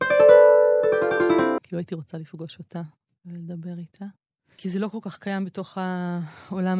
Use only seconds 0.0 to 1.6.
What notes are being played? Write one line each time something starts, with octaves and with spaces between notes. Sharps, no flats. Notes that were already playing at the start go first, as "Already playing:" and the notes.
C5
D5
A4
B4
A4
G4
F4
G4
F4
E4
C4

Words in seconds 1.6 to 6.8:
כאילו הייתי רוצה לפגוש אותה ולדבר איתה. כי זה לא כל כך קיים בתוך העולם